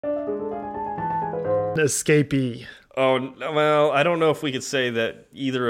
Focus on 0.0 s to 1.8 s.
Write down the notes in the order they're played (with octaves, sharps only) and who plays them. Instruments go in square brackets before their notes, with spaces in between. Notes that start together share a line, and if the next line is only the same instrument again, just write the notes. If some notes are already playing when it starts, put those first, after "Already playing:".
[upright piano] D4 [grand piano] D5
[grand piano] E5
[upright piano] G#3 [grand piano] G#4
[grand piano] A4
[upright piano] G#4 [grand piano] F5
[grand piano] G#5
[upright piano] G#3 [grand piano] A5
[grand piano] G#5
[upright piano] E3 [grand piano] A5
[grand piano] A5
[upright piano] G#3 [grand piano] G#5
[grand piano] B4
[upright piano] G#2 [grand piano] C5
[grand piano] C5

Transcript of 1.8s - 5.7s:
escapee. Oh well, I don't know if we could say that either